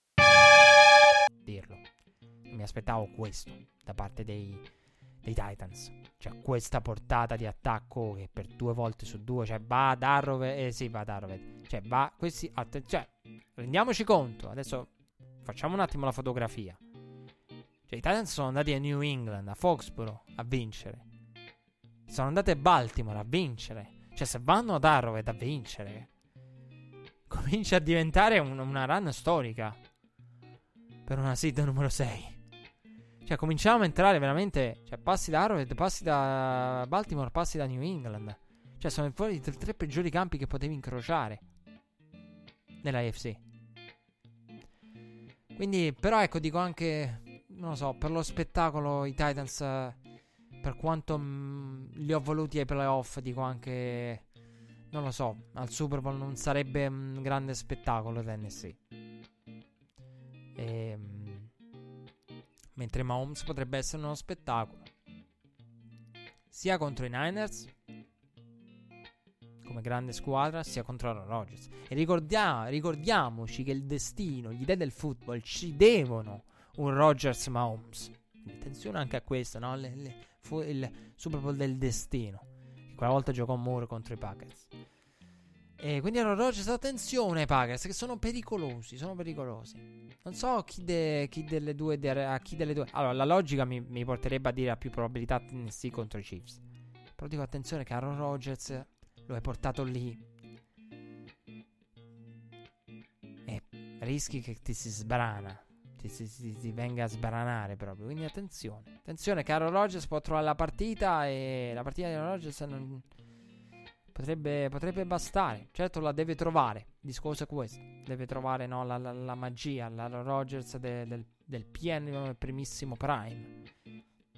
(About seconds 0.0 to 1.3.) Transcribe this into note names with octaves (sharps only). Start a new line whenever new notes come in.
D5 G#5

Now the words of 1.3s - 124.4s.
dirlo. Mi aspettavo questo da parte dei, dei Titans. Cioè, questa portata di attacco che per due volte su due, cioè va ad Arrowhead, eh sì, va ad Arrowhead. Cioè, va questi, att- cioè, rendiamoci conto, adesso facciamo un attimo la fotografia. Cioè, i Titans sono andati a New England, a Foxborough, a vincere. Sono andati a Baltimore a vincere. Cioè, se vanno ad Arrowhead a vincere, comincia a diventare un, una run storica per una seed numero 6. Cioè, cominciamo a entrare veramente. Cioè, passi da Arrowhead, passi da Baltimore, passi da New England. Cioè, sono fuori i tre, peggiori campi che potevi incrociare nella AFC. Quindi, però, ecco, dico anche. Non lo so, per lo spettacolo, i Titans. Per quanto mh, li ho voluti ai playoff, dico anche. Non lo so, al Super Bowl non sarebbe un grande spettacolo Tennessee. Ehm mentre Mahomes potrebbe essere uno spettacolo sia contro i Niners come grande squadra sia contro Aaron Rodgers e ricordia- ricordiamoci che il destino gli dei del football ci devono un Rodgers Mahomes attenzione anche a questo no? le, le, fu il Super Bowl del destino quella volta giocò Moore contro i Packers e quindi Aaron Rodgers, attenzione ai Packers che sono pericolosi, sono pericolosi. Non so chi, de, chi delle due, de, a chi delle due... Allora, la logica mi, mi, porterebbe a dire a più probabilità Tennessee contro i Chiefs. Però dico attenzione che Aaron Rodgers lo hai portato lì. E rischi che ti si sbrana. Ti, ti, ti, ti venga a sbranare proprio. Quindi attenzione. Attenzione che Aaron Rodgers può trovare la partita e la partita di Aaron Rodgers non Potrebbe, potrebbe, bastare. Certo, la deve trovare. Il discorso è questo. Deve trovare no, la, la, la, magia, la Rogers de, del, del pieno primissimo prime.